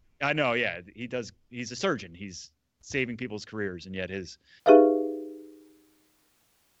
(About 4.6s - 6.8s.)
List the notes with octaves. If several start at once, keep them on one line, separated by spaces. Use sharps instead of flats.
D#4 G4 G#4 B4 E5 F5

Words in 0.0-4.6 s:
I know. Yeah, he does. He's a surgeon. He's saving people's careers, and yet his